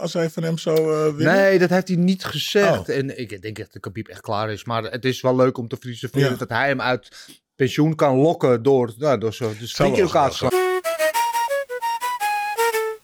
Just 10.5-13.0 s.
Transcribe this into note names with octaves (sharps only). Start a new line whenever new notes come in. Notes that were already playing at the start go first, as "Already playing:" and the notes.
F#4
E5
D#5
A#5
A#5
C#5
B4
A#5
B5
G#5
A#4
A4